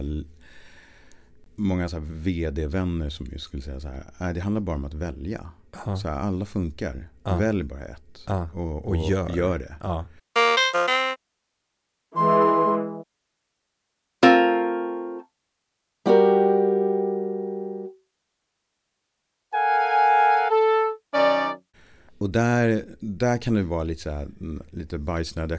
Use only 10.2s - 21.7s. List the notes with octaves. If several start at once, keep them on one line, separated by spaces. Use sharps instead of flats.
A#3
C5
F3
C4
E3 G#3 C6
A3 C4 F4 A#4
G3 F#4 G4 A#4
A4 A#4 F5 F#5 G#5
A4
F#2 D#3 C#4 D#4 D5